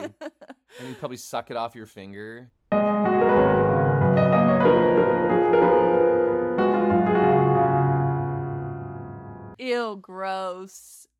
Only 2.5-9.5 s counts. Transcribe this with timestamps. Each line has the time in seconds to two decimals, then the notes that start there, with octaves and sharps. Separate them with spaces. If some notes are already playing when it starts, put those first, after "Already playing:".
2.72 G#3 D#5
3.04 G#3 F#4
3.13 G#4
3.21 A#4
3.29 B4
3.37 G#1 C#5
3.68 C#3
4.01 F#2 B4
4.17 D#5
4.32 A#3 D#5
4.48 C#5
4.60 B4
4.65 F3 A#4
4.97 F3 A#4
5.29 F3 G#4
5.45 G#4
5.53 A#4
5.62 F3 B4
5.93 B3
6.26 B3
6.58 G#3 F#4
6.74 F4
6.90 F#2 F4
7.06 G#4
7.15 F#4
7.22 C#3 F4
7.32 F#4
7.55 C#3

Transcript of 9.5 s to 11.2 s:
Ew, gross.